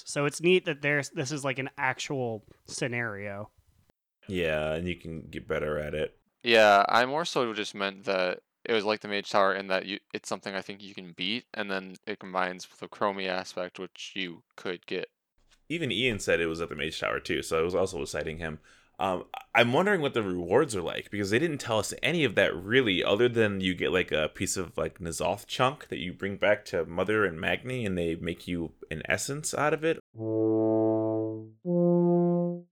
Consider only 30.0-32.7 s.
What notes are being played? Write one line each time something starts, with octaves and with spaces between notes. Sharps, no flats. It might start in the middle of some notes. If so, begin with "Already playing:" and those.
A2
F3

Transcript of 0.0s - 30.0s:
So it's neat that there's this is like an actual scenario. Yeah, and you can get better at it. Yeah, I more so just meant that it was like the Mage Tower in that you it's something I think you can beat, and then it combines with the Chromie aspect, which you could get. Even Ian said it was at the Mage Tower too, so I was also citing him. Um, I'm wondering what the rewards are like because they didn't tell us any of that really, other than you get like a piece of like N'Zoth chunk that you bring back to Mother and Magni, and they make you an essence out of it